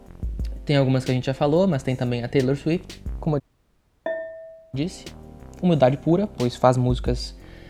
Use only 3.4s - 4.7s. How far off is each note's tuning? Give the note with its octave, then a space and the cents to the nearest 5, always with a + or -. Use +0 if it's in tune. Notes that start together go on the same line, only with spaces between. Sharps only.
E5 -25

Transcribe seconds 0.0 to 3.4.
Tem algumas que a gente já falou, mas tem também a Taylor Swift, como eu